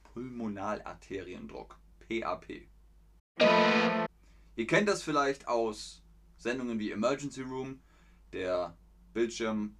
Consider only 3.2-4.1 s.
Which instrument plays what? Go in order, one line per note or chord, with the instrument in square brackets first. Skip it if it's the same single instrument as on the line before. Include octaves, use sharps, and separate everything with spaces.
[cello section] F3 A3 [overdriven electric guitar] A#3 B4 [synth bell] D#5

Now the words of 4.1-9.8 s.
Ihr kennt das vielleicht aus Sendungen wie Emergency Room, der Bildschirm